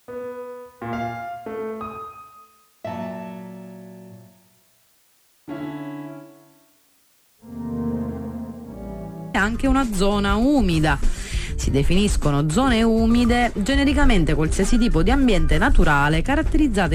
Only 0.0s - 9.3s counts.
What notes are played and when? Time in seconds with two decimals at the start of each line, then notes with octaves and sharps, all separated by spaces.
0.08 B3
0.82 A#2
0.93 F5
1.46 A3
1.81 D#6
2.84 A#2 F#3 E5 A5
5.48 D3 C#4 E4
7.42 E2 C3 D#3 A3 A#3 C4
8.65 A1 E3 G3 C#4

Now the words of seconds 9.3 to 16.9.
anche una zona umida si definiscono zone umide genericamente qualsiasi tipo di ambiente naturale caratterizzato